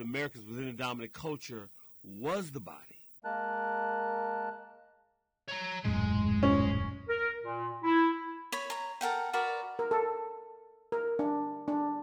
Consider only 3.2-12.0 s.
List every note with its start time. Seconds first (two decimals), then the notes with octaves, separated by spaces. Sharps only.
3.25 G#3 A#3 A#4 A5 F#6
5.49 C#5 A#5
5.84 D#1 F#2 A2 G#3
6.43 C#4
7.09 A#4
7.43 A#2
7.84 E4
8.52 C#5 B5
8.70 C#5 A#5
9.01 A4 A#4 F#5 G5
9.33 F#4 A#4 B4 D5
9.79 A#4
9.91 A4
10.92 A#4
11.19 D4
11.68 D4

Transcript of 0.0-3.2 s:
Americans within the dominant culture was the body,